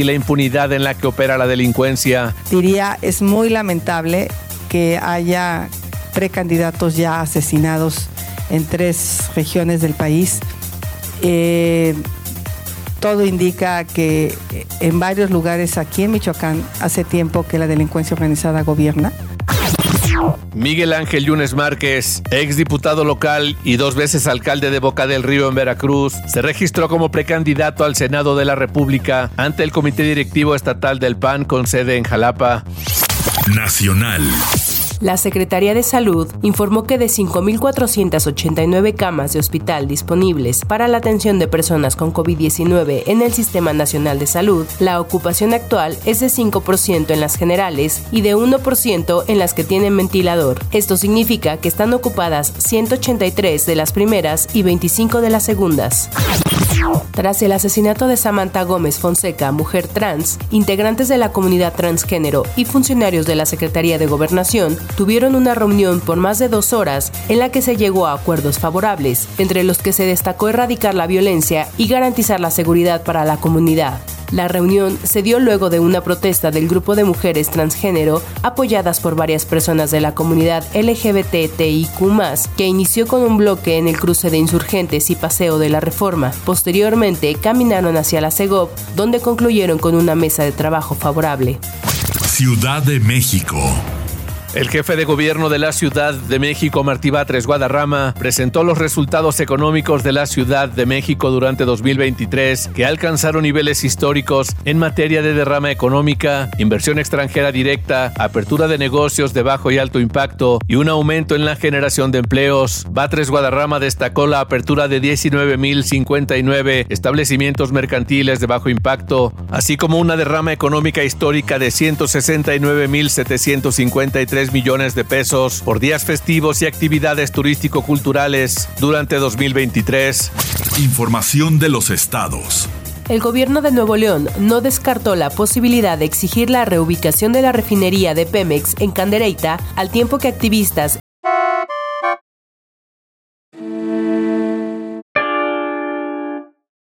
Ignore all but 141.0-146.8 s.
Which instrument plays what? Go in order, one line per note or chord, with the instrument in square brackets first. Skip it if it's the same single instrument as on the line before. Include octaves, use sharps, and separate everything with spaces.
[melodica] F4 F#4 E5 F#5
D5 C6
F4 D5 G5 C#6
[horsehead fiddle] A3 E4
[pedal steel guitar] D4 F4 G#4 D5